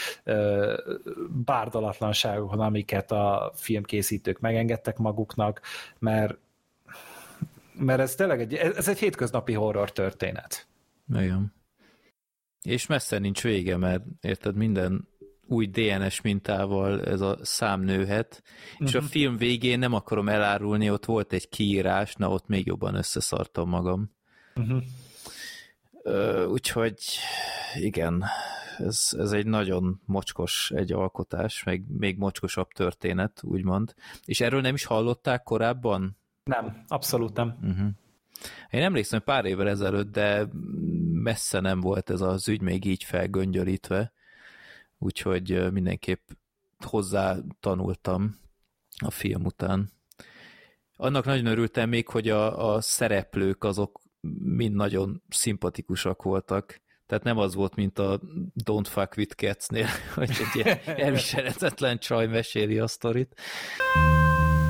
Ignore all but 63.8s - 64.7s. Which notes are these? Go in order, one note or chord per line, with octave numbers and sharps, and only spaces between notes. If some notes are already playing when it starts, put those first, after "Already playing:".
Already playing: C5
D#2
D#2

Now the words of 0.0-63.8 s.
ö, bárdalatlanságokon, amiket a filmkészítők megengedtek maguknak, mert mert ez tényleg egy, ez egy hétköznapi horror történet. Igen. És messze nincs vége, mert érted, minden új DNS mintával ez a szám nőhet, uh-huh. és a mhm. film végén nem akarom elárulni, ott volt egy kiírás, na ott még jobban összeszartam magam. Uh-huh. úgyhogy igen, ez, ez egy nagyon mocskos egy alkotás, meg még mocskosabb történet, úgymond. És erről nem is hallották korábban? Nem, abszolút nem. Uh-huh. Én emlékszem pár évvel ezelőtt, de messze nem volt ez az ügy még így felgöngyölítve, úgyhogy mindenképp hozzá tanultam a film után. Annak nagyon örültem még, hogy a, a szereplők azok mind nagyon szimpatikusak voltak. Tehát nem az volt, mint a Don't Fuck With Cats-nél, hogy egy ilyen elviselhetetlen csaj meséli a sztorit.